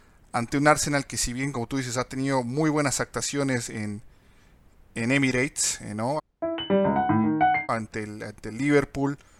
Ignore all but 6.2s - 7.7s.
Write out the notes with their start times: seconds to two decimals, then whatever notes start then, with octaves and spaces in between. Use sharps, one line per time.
6.42 E4
6.58 F#7
6.70 G3
6.84 C#2
6.96 F#5
7.09 A2
7.24 D#3
7.41 F#5
7.54 C7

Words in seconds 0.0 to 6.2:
ante un Arsenal que si bien, como tú dices, ha tenido muy buenas actuaciones en, en Emirates, ¿no?